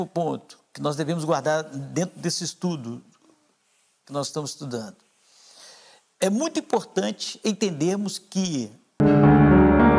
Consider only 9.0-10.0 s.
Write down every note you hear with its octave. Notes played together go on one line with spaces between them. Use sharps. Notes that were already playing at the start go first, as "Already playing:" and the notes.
Already playing: D3 G#3
D2
F#3
A#3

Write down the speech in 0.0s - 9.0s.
ponto que nós devemos guardar dentro desse estudo que nós estamos estudando. É muito importante entendermos que